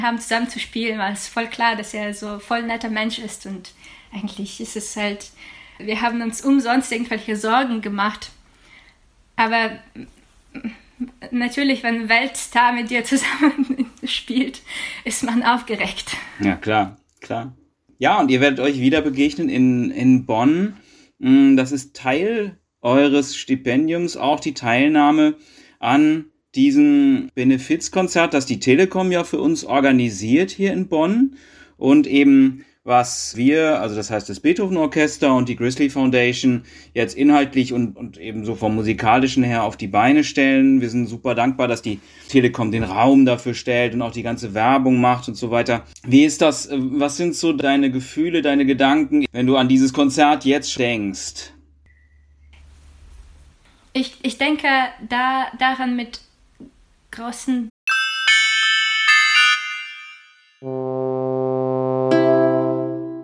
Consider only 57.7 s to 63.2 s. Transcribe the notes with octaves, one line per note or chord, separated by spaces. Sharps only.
E6 G6 E7
G6 A6 C#7 D#7 F#7 G7
E6
D#6 G#6 A6 C7 E7
F#6 A6 D7 F7
C3
E4